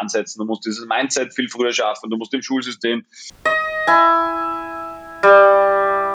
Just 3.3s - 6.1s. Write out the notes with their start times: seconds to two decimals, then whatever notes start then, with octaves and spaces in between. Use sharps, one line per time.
3.45 D#5
3.87 E4 G#5
5.23 G3